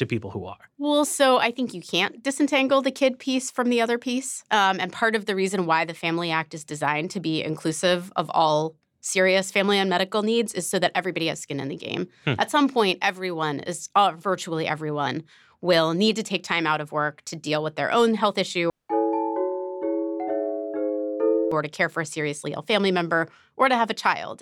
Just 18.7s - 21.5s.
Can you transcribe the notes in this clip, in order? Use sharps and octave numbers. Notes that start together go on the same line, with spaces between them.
E4 A4 C#5 G#5
A5
F#4 C#5
E4 G#4 C#5
F#5
D#4 G#4 C#5 E5
D#4 G#4 C5
E4 A4 C5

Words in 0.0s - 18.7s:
people who are? Well, so I think you can't disentangle the kid piece from the other piece. Um, and part of the reason why the Family Act is designed to be inclusive of all serious family and medical needs is so that everybody has skin in the game. At some point, everyone is, uh, virtually everyone, will need to take time out of work to deal with their own health issue